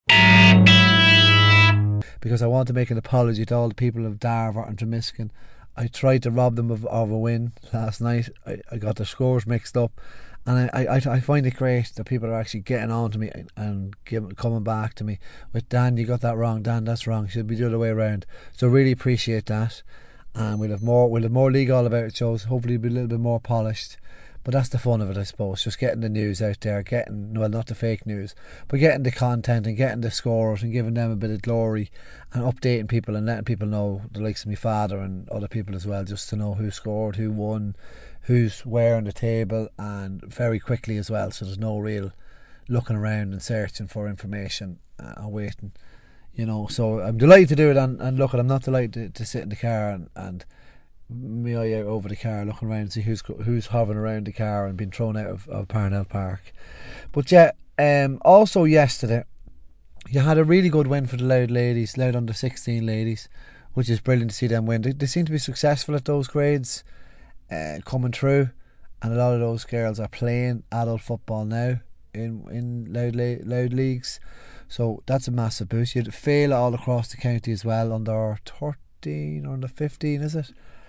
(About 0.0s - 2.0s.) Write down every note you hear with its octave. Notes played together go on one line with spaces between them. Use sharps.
G#1 G#2 F#3 E5 A#5
E4
G#2